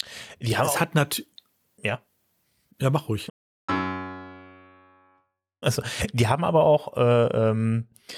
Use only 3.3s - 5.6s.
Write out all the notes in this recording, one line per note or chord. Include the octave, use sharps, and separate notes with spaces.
F#2 E6